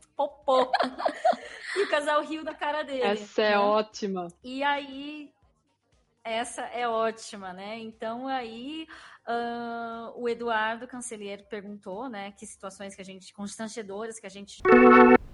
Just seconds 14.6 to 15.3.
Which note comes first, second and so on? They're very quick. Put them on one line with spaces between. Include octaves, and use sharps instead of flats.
F#4 A4 B3